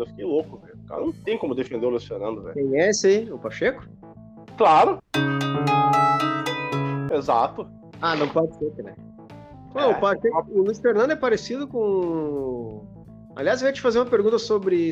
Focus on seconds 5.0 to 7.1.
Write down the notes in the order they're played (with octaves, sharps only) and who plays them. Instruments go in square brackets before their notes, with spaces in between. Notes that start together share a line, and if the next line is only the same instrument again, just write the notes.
[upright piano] C#3 [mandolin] D#4
[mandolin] D#4
[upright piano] D3
[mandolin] G#4
E5
D#4
B4
[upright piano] C#3 [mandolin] E4